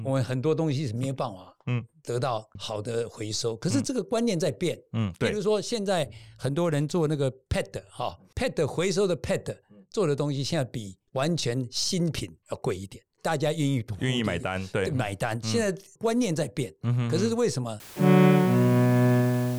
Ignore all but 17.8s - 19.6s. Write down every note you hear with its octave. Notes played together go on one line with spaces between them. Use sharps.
D3 F#3
B2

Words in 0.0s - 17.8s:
我们很多东西是没有办法嗯得到好的回收。可是这个观念在变，嗯，对。比如，说现在很多人做那个 PET 哈，PET 回收的 PET 做的东西，现在比完全新品要贵一点，大家愿意愿意买单，对，买单。现在观念在变，嗯可是为什么？